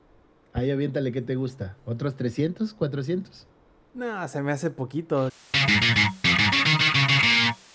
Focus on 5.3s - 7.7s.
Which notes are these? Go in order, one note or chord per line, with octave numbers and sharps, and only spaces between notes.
C#3
G#2
A#2
G#2
F2
G#2
C#3
D#3
D#3
C#3
C#3
A#2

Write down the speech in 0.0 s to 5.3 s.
Ahí aviéntale, ¿qué te gusta? ¿Otros 300, 400? No, se me hace poquito.